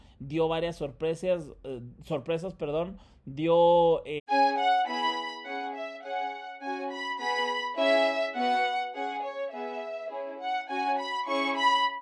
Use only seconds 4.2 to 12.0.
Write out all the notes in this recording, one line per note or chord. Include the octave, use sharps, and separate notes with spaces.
C#4 G#4 G#5
F#5
B3 E4 G#4 B5
C#4 G#4 F#5
E5
C#4 G#4 F#5
C#4 F#4 G#5
B5
B3 G#4 B5
C#4 E4 G#4 E5
B3 F#4 F#5
C#4 G#4 F#5
C#5
B3 G#4 E5
C#4 E4 G#4
F#5
C#4 F#4 G#5
B5
C#4 E4 G#4 C#6
B5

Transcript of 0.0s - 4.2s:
Dio varias sorpresas, eh, sorpresas, perdón. Dio